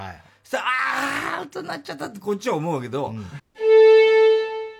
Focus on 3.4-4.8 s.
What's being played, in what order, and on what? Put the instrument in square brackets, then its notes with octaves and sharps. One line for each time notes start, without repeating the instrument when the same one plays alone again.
[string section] A4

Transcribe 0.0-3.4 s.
はいはいそしたら、あー、アウトになっちゃったってこっちは思うけど、